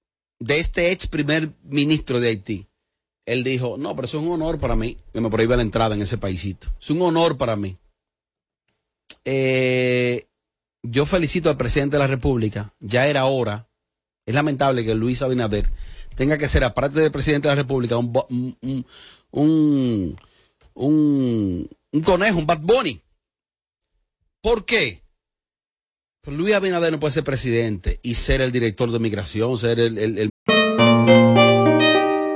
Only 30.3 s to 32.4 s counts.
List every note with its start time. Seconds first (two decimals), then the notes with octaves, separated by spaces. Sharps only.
30.49 A3 D#5
30.78 A#2 D5
31.07 A#2 C5
31.36 G4 D5
31.66 D#4
31.80 D#5
31.95 G4